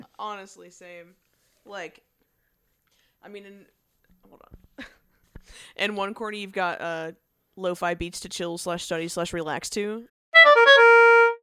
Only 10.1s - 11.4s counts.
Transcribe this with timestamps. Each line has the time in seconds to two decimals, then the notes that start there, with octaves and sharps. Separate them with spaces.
10.35 E5
10.45 D5
10.56 A#4
10.66 C#5
10.77 A#4